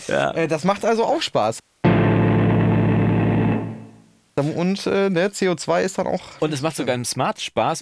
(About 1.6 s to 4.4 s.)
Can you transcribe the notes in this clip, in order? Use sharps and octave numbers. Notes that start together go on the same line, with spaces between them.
A1 A2 D3 F3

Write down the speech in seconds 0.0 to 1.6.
Ja. Äh, das macht also auch Spaß.